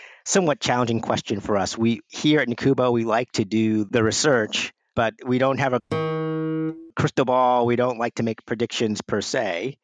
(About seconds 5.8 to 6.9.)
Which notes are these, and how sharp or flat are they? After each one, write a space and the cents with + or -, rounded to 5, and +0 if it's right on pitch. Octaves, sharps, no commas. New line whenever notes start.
D#3 +35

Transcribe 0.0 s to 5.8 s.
somewhat challenging question for us. We here at NACUBO, we like to do the research, but we don't have a